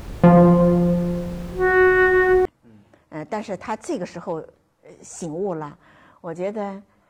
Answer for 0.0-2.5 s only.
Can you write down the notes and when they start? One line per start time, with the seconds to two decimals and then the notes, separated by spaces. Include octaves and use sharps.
0.24 F3
1.53 F#4